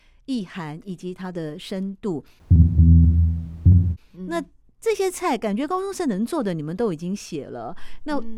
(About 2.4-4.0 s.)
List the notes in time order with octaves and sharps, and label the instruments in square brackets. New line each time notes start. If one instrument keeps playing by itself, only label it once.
[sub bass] F2
E2
E2
F2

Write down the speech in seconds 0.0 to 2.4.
意涵以及它的深度。